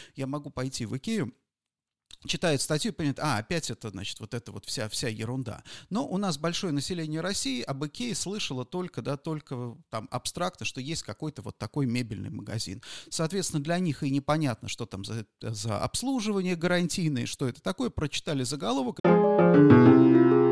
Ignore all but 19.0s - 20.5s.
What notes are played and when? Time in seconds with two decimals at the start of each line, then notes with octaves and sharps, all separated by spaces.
19.04 F3
19.08 G#3 G#5
19.24 D5
19.38 F3 G#4
19.54 D3 G#4
19.70 B2 E4
19.85 C3 E4
20.00 F4
20.15 F4
20.31 G#4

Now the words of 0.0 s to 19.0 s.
я могу пойти в Икею, читают статью и понимают, а, опять это, значит, вот это вот вся, вся ерунда. Но у нас большое население России об Икее слышало только, да, только там абстрактно, что есть какой-то вот такой мебельный магазин. Соответственно, для них и непонятно, что там за, за обслуживание гарантийное, что это такое. Прочитали заголовок